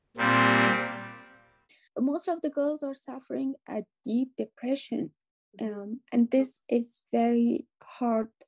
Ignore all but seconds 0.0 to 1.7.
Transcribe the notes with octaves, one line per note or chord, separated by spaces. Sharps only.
A#2 G3 C4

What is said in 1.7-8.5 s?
Most of the girls are suffering a deep depression um, and this is very hard